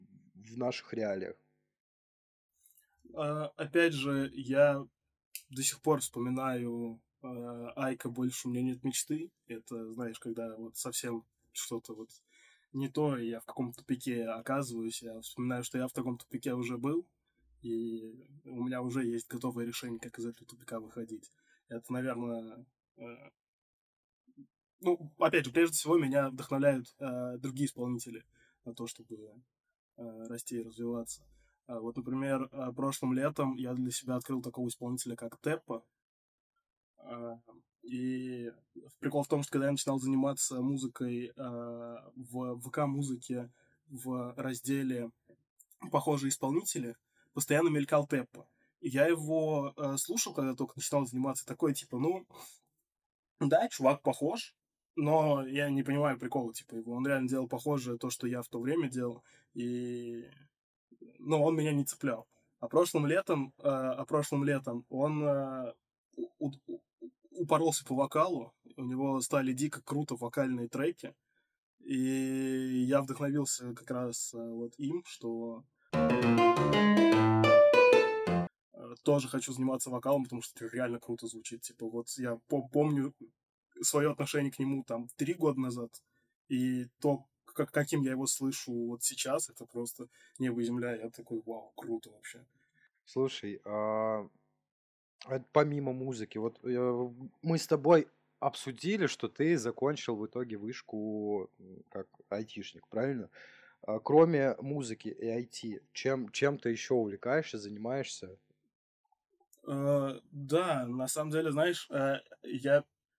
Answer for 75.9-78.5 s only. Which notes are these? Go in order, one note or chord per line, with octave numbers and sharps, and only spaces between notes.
D#2
B2
A#2
F4
D2
G#3
E4
A2
D5
B4
A4
F2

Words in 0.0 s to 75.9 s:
в наших реалиях? Опять же, я до сих пор вспоминаю Айка «Больше у меня нет мечты». Это, знаешь, когда вот совсем что-то вот не то, и я в каком-то тупике оказываюсь, я вспоминаю, что я в таком тупике уже был, и у меня уже есть готовое решение, как из этого тупика выходить. Это, наверное, э, ну, опять же, прежде всего меня вдохновляют э, другие исполнители на то, чтобы э, расти и развиваться. А вот, например, э, прошлым летом я для себя открыл такого исполнителя, как Теппа. Э, и прикол в том, что когда я начинал заниматься музыкой э, в ВК-музыке в разделе «Похожие исполнители», постоянно мелькал Теппа. Я его э, слушал, когда только начинал заниматься, такой, типа, ну, да, чувак похож, но я не понимаю прикола, типа, его. Он реально делал похожее то, что я в то время делал, и... Но он меня не цеплял. А прошлым летом, э, а прошлым летом он э, у, упоролся по вокалу, у него стали дико круто вокальные треки, и я вдохновился как раз э, вот им, что